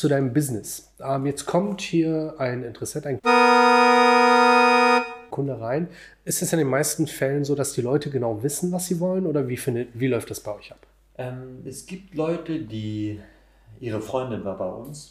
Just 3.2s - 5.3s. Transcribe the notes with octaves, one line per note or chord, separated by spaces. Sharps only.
B3 A#4 D#6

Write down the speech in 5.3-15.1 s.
Kunde rein. Ist es in den meisten Fällen so, dass die Leute genau wissen, was sie wollen oder wie, findet, wie läuft das bei euch ab? Ähm, es gibt Leute, die ihre Freundin war bei uns.